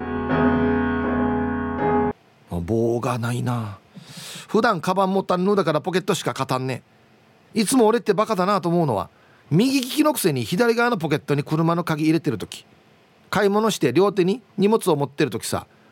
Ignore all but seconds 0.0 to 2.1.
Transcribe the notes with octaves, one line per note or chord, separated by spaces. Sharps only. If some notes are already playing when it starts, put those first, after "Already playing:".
Already playing: E2 C#3 G#3 B3 F#4
E2 C#3 G#3 B3
E2 C#3 G#3 B3
E2 C#3 G#3 B3 G#4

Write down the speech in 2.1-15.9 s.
棒がないな。普段カバン持ったんのだからポケットしか勝たんね。いつも俺ってバカだなと思うのは右利きのくせに左側のポケットに車の鍵入れてる時。買い物して両手に荷物を持ってる時さ。